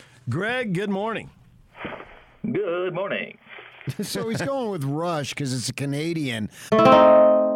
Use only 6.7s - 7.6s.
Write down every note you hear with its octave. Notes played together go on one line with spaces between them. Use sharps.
A3
E4
C4
D#4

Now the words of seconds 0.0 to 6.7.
Greg, good morning. Good morning. So he's going with Rush because it's a Canadian.